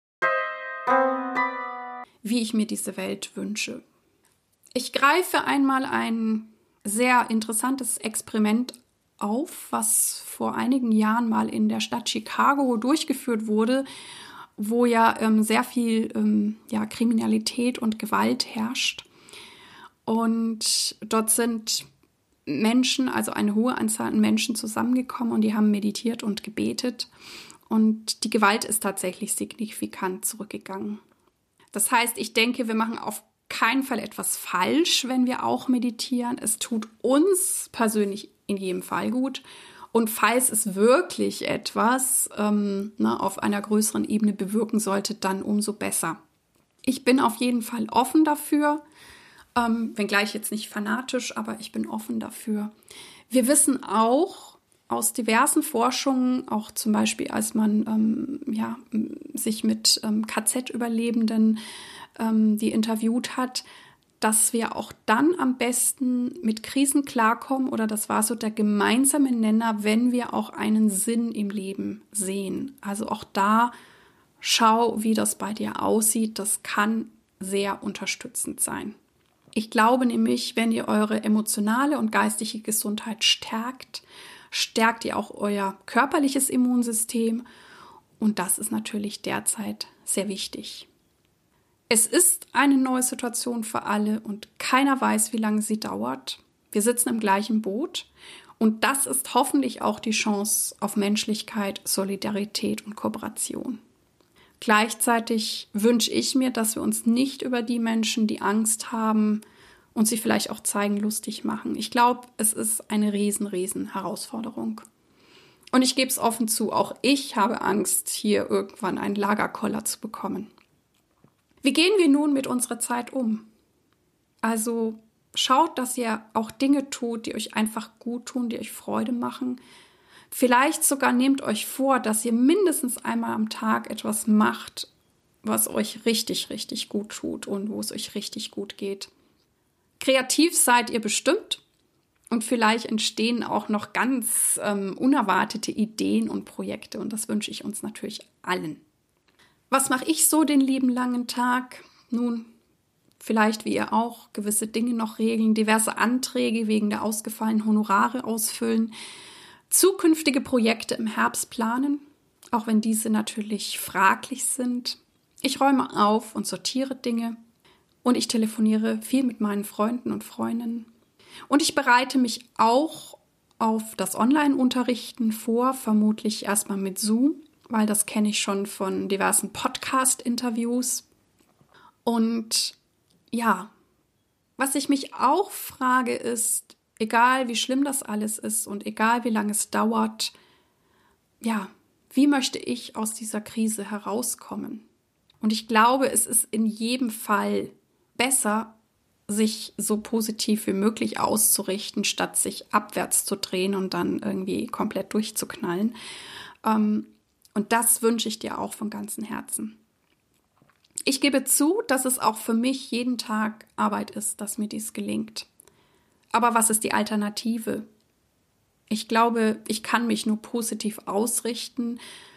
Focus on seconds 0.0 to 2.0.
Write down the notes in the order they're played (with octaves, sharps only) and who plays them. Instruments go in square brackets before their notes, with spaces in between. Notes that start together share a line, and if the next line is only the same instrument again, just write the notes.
[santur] C5 D#5 E5
B3 C4
D5 B5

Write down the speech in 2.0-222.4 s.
wie ich mir diese Welt wünsche. Ich greife einmal ein sehr interessantes Experiment auf, was vor einigen Jahren mal in der Stadt Chicago durchgeführt wurde, wo ja ähm, sehr viel ähm, ja, Kriminalität und Gewalt herrscht. Und dort sind Menschen, also eine hohe Anzahl an Menschen zusammengekommen und die haben meditiert und gebetet. Und die Gewalt ist tatsächlich signifikant zurückgegangen. Das heißt, ich denke, wir machen auf keinen Fall etwas falsch, wenn wir auch meditieren. Es tut uns persönlich in jedem Fall gut. Und falls es wirklich etwas ähm, ne, auf einer größeren Ebene bewirken sollte, dann umso besser. Ich bin auf jeden Fall offen dafür, ähm, wenngleich jetzt nicht fanatisch, aber ich bin offen dafür. Wir wissen auch aus diversen Forschungen, auch zum Beispiel, als man ähm, ja, sich mit ähm, KZ-Überlebenden ähm, die interviewt hat, dass wir auch dann am besten mit Krisen klarkommen oder das war so der gemeinsame Nenner, wenn wir auch einen Sinn im Leben sehen. Also auch da schau, wie das bei dir aussieht. Das kann sehr unterstützend sein. Ich glaube nämlich, wenn ihr eure emotionale und geistige Gesundheit stärkt, stärkt ihr auch euer körperliches Immunsystem und das ist natürlich derzeit sehr wichtig. Es ist eine neue Situation für alle und keiner weiß, wie lange sie dauert. Wir sitzen im gleichen Boot und das ist hoffentlich auch die Chance auf Menschlichkeit, Solidarität und Kooperation. Gleichzeitig wünsche ich mir, dass wir uns nicht über die Menschen, die Angst haben und sie vielleicht auch zeigen, lustig machen. Ich glaube, es ist eine riesen, riesen Herausforderung. Und ich gebe es offen zu, auch ich habe Angst, hier irgendwann einen Lagerkoller zu bekommen. Wie gehen wir nun mit unserer Zeit um? Also schaut, dass ihr auch Dinge tut, die euch einfach gut tun, die euch Freude machen. Vielleicht sogar nehmt euch vor, dass ihr mindestens einmal am Tag etwas macht, was euch richtig, richtig gut tut und wo es euch richtig gut geht. Kreativ seid ihr bestimmt und vielleicht entstehen auch noch ganz ähm, unerwartete Ideen und Projekte und das wünsche ich uns natürlich allen. Was mache ich so den lieben langen Tag? Nun, vielleicht wie ihr auch gewisse Dinge noch regeln, diverse Anträge wegen der ausgefallenen Honorare ausfüllen, zukünftige Projekte im Herbst planen, auch wenn diese natürlich fraglich sind. Ich räume auf und sortiere Dinge und ich telefoniere viel mit meinen Freunden und Freundinnen. Und ich bereite mich auch auf das Online-Unterrichten vor, vermutlich erstmal mit Zoom, weil das kenne ich schon von diversen Podcast-Interviews. Und ja, was ich mich auch frage ist, egal wie schlimm das alles ist und egal wie lange es dauert, ja, wie möchte ich aus dieser Krise herauskommen? Und ich glaube, es ist in jedem Fall besser, sich so positiv wie möglich auszurichten, statt sich abwärts zu drehen und dann irgendwie komplett durchzuknallen. Ähm, und das wünsche ich dir auch von ganzem Herzen. Ich gebe zu, dass es auch für mich jeden Tag Arbeit ist, dass mir dies gelingt. Aber was ist die Alternative? Ich glaube, ich kann mich nur positiv ausrichten,